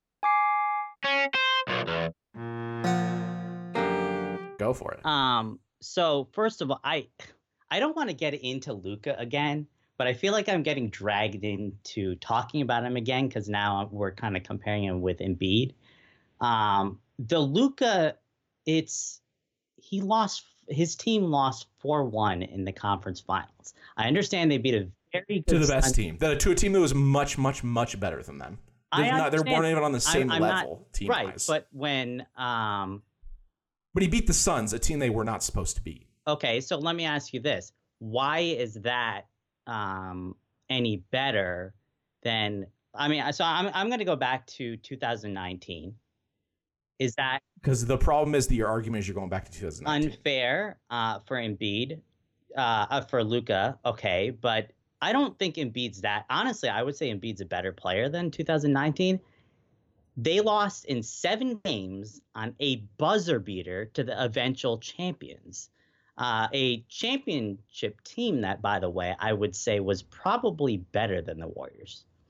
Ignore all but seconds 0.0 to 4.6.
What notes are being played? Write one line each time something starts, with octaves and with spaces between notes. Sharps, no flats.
G#5 D6 C7
C#4
C5
B1 A#2
E2
A#2
F3 F#5
F#2 D3 A#3 G4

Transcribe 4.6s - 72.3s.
Go for it. Um. So first of all, I I don't want to get into Luka again, but I feel like I'm getting dragged into talking about him again because now we're kind of comparing him with Embiid. Um, the Luka, it's he lost. His team lost four one in the conference finals. I understand they beat a very to the best team, the, to a team that was much, much, much better than them. They're, not, they're weren't even on the same I'm, I'm level team right, wise. But when um, but he beat the Suns, a team they were not supposed to beat. Okay, so let me ask you this: Why is that um, any better than? I mean, so I'm I'm going to go back to 2019. Is that because the problem is that your argument is you're going back to 2019 unfair uh, for Embiid, uh, uh, for Luka. Okay, but I don't think Embiid's that. Honestly, I would say Embiid's a better player than 2019. They lost in seven games on a buzzer beater to the eventual champions. Uh, a championship team that, by the way, I would say was probably better than the Warriors.